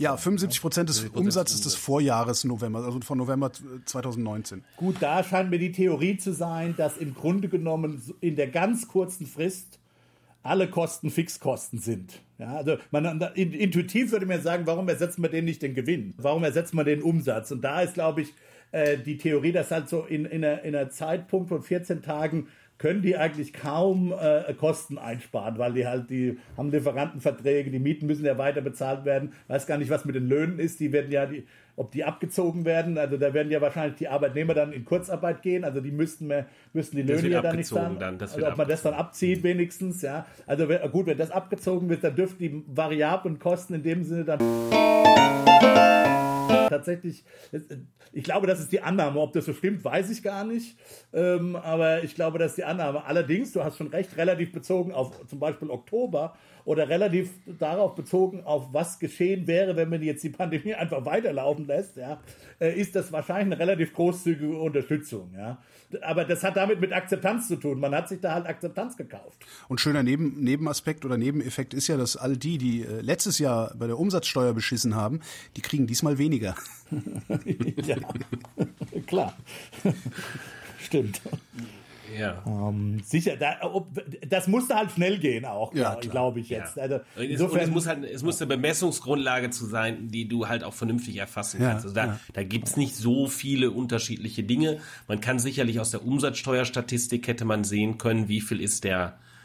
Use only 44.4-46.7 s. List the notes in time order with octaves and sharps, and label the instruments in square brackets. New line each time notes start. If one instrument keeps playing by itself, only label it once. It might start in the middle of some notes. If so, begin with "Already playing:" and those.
Already playing: [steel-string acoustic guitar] A#2
A3 D#4
A5
C#3 F#5 A#5
F5 A5
A3 C4 D#4
F5 A5
C#3
A3 C4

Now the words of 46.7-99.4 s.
tatsächlich, ich glaube, das ist die Annahme. Ob das so stimmt, weiß ich gar nicht. Ähm, aber ich glaube, das ist die Annahme. Allerdings, du hast schon recht, relativ bezogen auf zum Beispiel Oktober oder relativ darauf bezogen auf was geschehen wäre, wenn man jetzt die Pandemie einfach weiterlaufen lässt, ja, äh, ist das wahrscheinlich eine relativ großzügige Unterstützung, ja. Aber das hat damit mit Akzeptanz zu tun. Man hat sich da halt Akzeptanz gekauft. Und schöner Neben, Nebenaspekt oder Nebeneffekt ist ja, dass all die, die äh, letztes Jahr bei der Umsatzsteuer beschissen haben, die kriegen diesmal weniger. ja, klar. Stimmt. Ja. Ähm, sicher, da, ob, das musste halt schnell gehen auch, Ja, glaube glaub ich jetzt. Ja. Also, Und es, und insofern, es muss halt, es muss eine Bemessungsgrundlage zu sein, die du halt auch vernünftig erfassen Ja, kannst. Also da, ja. da gibt's nicht so viele unterschiedliche Dinge. Man kann sicherlich aus der Umsatzsteuerstatistik hätte man sehen können, wie viel ist der